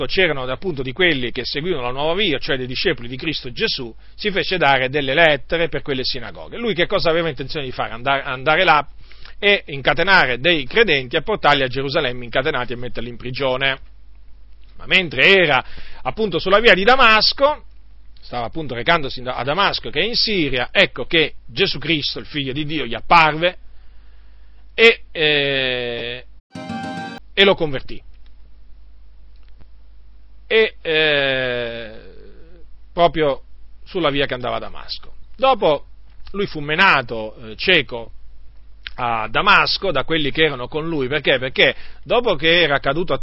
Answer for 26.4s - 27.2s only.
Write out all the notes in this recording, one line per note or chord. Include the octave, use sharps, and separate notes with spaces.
C4 D#4 G5
A#3 C#4
C4 D#4
A#3 C#4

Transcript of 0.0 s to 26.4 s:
c'erano appunto di quelli che seguivano la nuova via, cioè dei discepoli di Cristo Gesù, si fece dare delle lettere per quelle sinagoghe. Lui che cosa aveva intenzione di fare? Andare, andare là e incatenare dei credenti e portarli a Gerusalemme incatenati e metterli in prigione. Ma mentre era appunto sulla via di Damasco, stava appunto recandosi a Damasco che è in Siria, ecco che Gesù Cristo, il figlio di Dio, gli apparve e, eh,